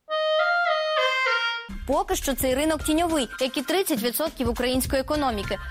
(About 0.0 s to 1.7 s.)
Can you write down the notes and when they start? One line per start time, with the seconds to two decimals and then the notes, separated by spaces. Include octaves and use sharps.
0.10 D#5
0.39 F5
0.68 D#5
0.98 C5
1.26 A#4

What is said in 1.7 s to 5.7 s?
Поки що цей ринок тіньовий, як і 30% української економіки.